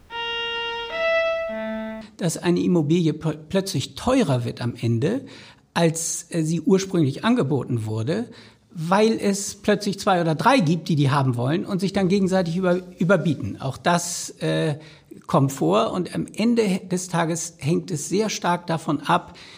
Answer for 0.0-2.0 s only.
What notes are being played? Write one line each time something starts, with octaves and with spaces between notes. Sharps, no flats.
A#4
E5
A3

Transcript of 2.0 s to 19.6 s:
dass eine Immobilie plötzlich teurer wird am Ende, als sie ursprünglich angeboten wurde, weil es plötzlich zwei oder drei gibt, die die haben wollen und sich dann gegenseitig über, überbieten. Auch das äh, kommt vor und am Ende des Tages hängt es sehr stark davon ab,